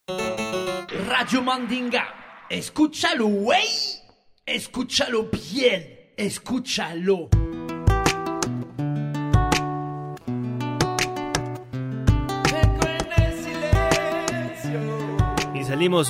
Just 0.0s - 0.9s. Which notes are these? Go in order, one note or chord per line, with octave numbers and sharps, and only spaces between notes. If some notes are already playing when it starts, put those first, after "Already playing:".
F#3
A3 A4
A2
A2 A3 A4
F#3 F#4
F#3 F4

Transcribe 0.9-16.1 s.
Radio Mandinga. Escúchalo, güey. Escúchalo bien. Escúchalo. Salimos